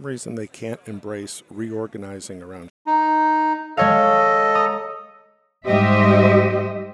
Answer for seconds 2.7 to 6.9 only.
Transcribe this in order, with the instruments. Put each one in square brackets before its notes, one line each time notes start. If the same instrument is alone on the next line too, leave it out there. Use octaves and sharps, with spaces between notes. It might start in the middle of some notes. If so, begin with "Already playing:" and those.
[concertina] D#4
[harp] G#3 C#5 F5 [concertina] A4 D#5
[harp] A#5 D#6
[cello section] G#2 G3 G4 C5 D#5 E5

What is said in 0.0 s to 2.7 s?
reason they can't embrace reorganizing around